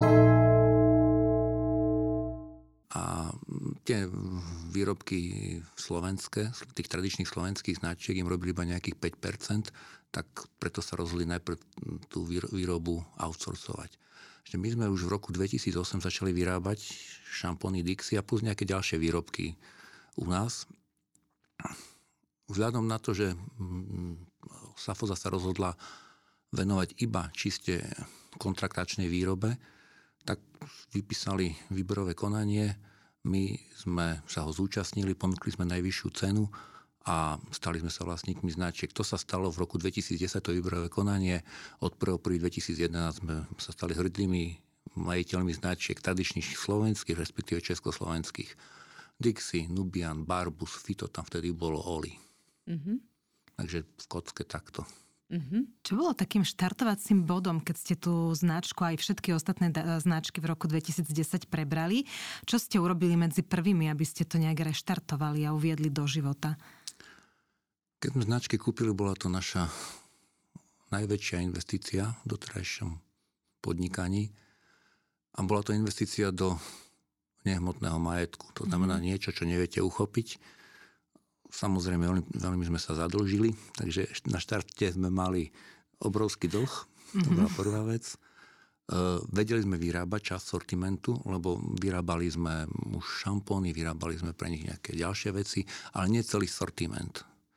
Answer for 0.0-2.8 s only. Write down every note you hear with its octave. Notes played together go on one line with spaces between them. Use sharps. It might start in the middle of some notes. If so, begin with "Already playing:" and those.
A#1 D#4 A4 E5 G#5 C6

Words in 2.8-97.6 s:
A tie výrobky slovenské, tých tradičných slovenských značiek im robili iba nejakých 5%, tak preto sa rozhodli najprv tú výrobu outsourcovať. My sme už v roku 2008 začali vyrábať šampóny Dixie a plus nejaké ďalšie výrobky u nás. Vzhľadom na to, že Safoza sa rozhodla venovať iba čiste kontraktačnej výrobe, tak vypísali výberové konanie, my sme sa ho zúčastnili, ponúkli sme najvyššiu cenu a stali sme sa vlastníkmi značiek. To sa stalo v roku 2010, to výberové konanie. Od 1.1.2011 sme sa stali hrdými majiteľmi značiek tradičných slovenských, respektíve československých. Dixie, Nubian, Barbus, Fito, tam vtedy bolo Oli. Mm-hmm. Takže v kocke takto. Mm-hmm. Čo bolo takým štartovacím bodom, keď ste tú značku aj všetky ostatné značky v roku 2010 prebrali? Čo ste urobili medzi prvými, aby ste to nejak reštartovali a uviedli do života? Keď sme značky kúpili, bola to naša najväčšia investícia v doterajšom podnikaní a bola to investícia do nehmotného majetku. To znamená mm-hmm. niečo, čo neviete uchopiť, Samozrejme, veľmi, sme sa zadlžili, takže na štarte sme mali obrovský dlh, to bola mhm. prvá vec. Uh, vedeli sme vyrábať časť sortimentu, lebo vyrábali sme už šampóny, vyrábali sme pre nich nejaké ďalšie veci, ale nie celý sortiment.